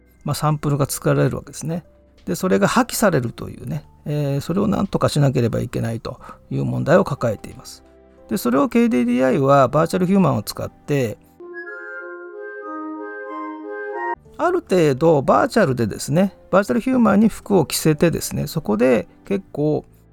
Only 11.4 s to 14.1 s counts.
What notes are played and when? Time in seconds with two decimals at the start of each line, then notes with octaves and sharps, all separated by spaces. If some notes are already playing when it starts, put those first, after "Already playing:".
Already playing: F4
11.53 G#6
11.66 G#4 C5 F6
11.98 F4
12.31 G#4 C5
12.63 D#4 D#6
12.96 G#4 C5
13.27 D#4 C6
13.60 G#4 C5
13.92 F4 A#5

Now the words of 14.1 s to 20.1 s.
ある程度バーチャルでですねバーチャルヒューマンに服を着せてですねそこで結構、